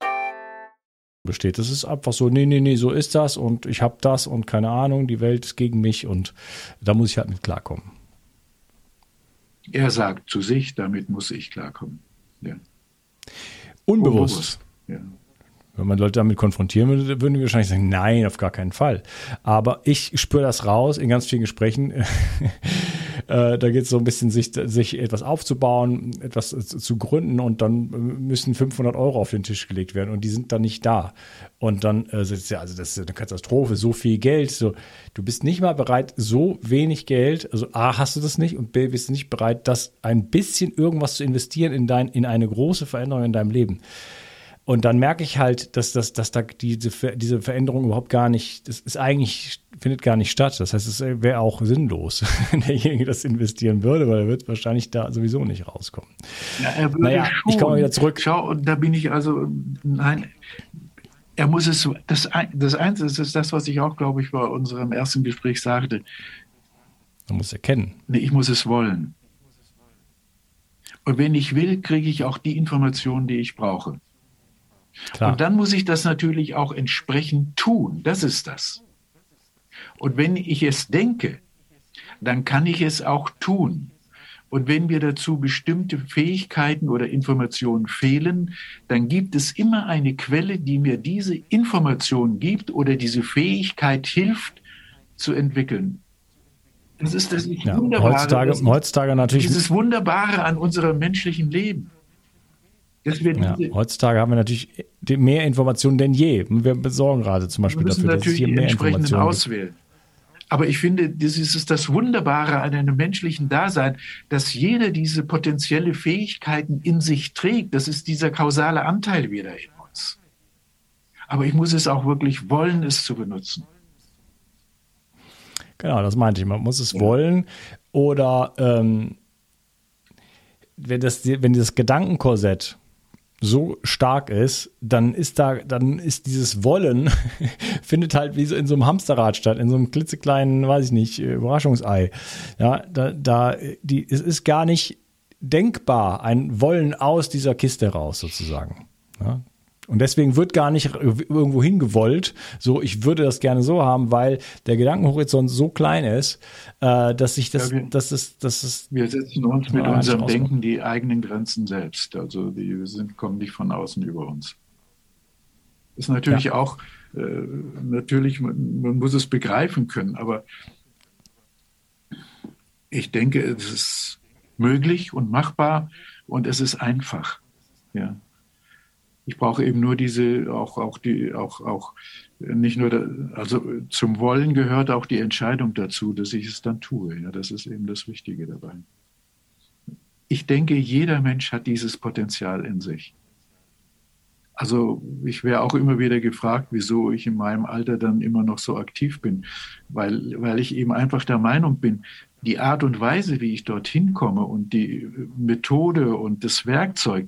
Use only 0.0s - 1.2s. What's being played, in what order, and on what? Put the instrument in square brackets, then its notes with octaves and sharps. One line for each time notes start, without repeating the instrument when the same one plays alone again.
[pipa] A3 C4 G4 [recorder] G5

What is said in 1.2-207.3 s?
besteht. Das ist einfach so, nee, nee, nee, so ist das und ich habe das und keine Ahnung, die Welt ist gegen mich und da muss ich halt mit klarkommen. Er sagt zu sich, damit muss ich klarkommen. Ja. Unbewusst. Unbewusst. Ja. Wenn man Leute damit konfrontieren würde, würden wir wahrscheinlich sagen, nein, auf gar keinen Fall. Aber ich spüre das raus in ganz vielen Gesprächen. Äh, da geht es so ein bisschen, sich, sich etwas aufzubauen, etwas zu gründen und dann müssen 500 Euro auf den Tisch gelegt werden und die sind dann nicht da. Und dann äh, ist ja, also das ist eine Katastrophe, so viel Geld. So, du bist nicht mal bereit, so wenig Geld, also A, hast du das nicht und B, bist du nicht bereit, das ein bisschen irgendwas zu investieren in dein, in eine große Veränderung in deinem Leben. Und dann merke ich halt, dass, dass, dass da diese, diese Veränderung überhaupt gar nicht, das ist eigentlich, findet gar nicht statt. Das heißt, es wäre auch sinnlos, wenn derjenige das investieren würde, weil er wird wahrscheinlich da sowieso nicht rauskommen. Ja, er würde naja, schon. ich komme wieder zurück. Schau, und da bin ich also, nein, er muss es, das, das Einzige ist das, was ich auch, glaube ich, bei unserem ersten Gespräch sagte. Man muss erkennen. Nee, ich muss es wollen. Und wenn ich will, kriege ich auch die Informationen, die ich brauche. Klar. Und dann muss ich das natürlich auch entsprechend tun. Das ist das. Und wenn ich es denke, dann kann ich es auch tun. Und wenn mir dazu bestimmte Fähigkeiten oder Informationen fehlen, dann gibt es immer eine Quelle, die mir diese Information gibt oder diese Fähigkeit hilft zu entwickeln. Das ist das ja, Wunderbare. Heutzutage, heutzutage natürlich. Dieses Wunderbare an unserem menschlichen Leben. Ja, heutzutage haben wir natürlich mehr Informationen denn je. Wir besorgen gerade zum Beispiel dafür, dass es hier mehr Informationen auswählen. Gibt. Aber ich finde, das ist das Wunderbare an einem menschlichen Dasein, dass jeder diese potenzielle Fähigkeiten in sich trägt. Das ist dieser kausale Anteil wieder in uns. Aber ich muss es auch wirklich wollen, es zu benutzen. Genau, das meinte ich. Man muss es ja. wollen oder ähm, wenn, das, wenn das Gedankenkorsett so stark ist, dann ist da, dann ist dieses Wollen, findet halt wie so in so einem Hamsterrad statt, in so einem klitzekleinen, weiß ich nicht, Überraschungsei. Ja, da, da, die, es ist gar nicht denkbar, ein Wollen aus dieser Kiste raus sozusagen. Ja, und deswegen wird gar nicht irgendwo hingewollt, so ich würde das gerne so haben, weil der Gedankenhorizont so klein ist, äh, dass sich das, ja, wir, das ist, das ist. Wir setzen uns mit unserem Denken die eigenen Grenzen selbst. Also die sind, kommen nicht von außen über uns. Ist natürlich ja. auch, äh, natürlich, man, man muss es begreifen können, aber ich denke, es ist möglich und machbar und es ist einfach. Ja. Ich brauche eben nur diese, auch, auch die, auch, auch nicht nur, da, also zum Wollen gehört auch die Entscheidung dazu, dass ich es dann tue. Ja, das ist eben das Wichtige dabei. Ich denke, jeder Mensch hat dieses Potenzial in sich. Also ich wäre auch immer wieder gefragt, wieso ich in meinem Alter dann immer noch so aktiv bin, weil, weil ich eben einfach der Meinung bin, die Art und Weise, wie ich dorthin komme und die Methode und das Werkzeug,